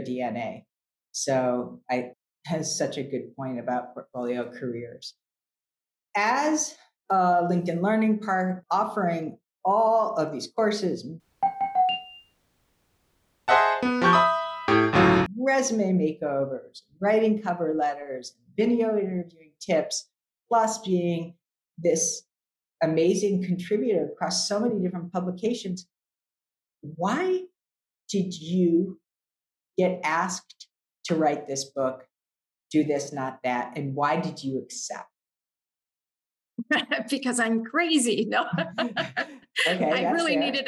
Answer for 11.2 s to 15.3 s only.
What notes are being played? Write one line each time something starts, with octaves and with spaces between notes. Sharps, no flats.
G5
G5
F#5
F7
G#4 C5 D#5 E5 F#5 A5
B3
F3 G4 C#6 G6
E5 B5 D#6
A2 G4
G1 C#2 A2 F#3 F4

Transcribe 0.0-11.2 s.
DNA. So I has such a good point about portfolio careers. As a LinkedIn Learning Park offering all of these courses,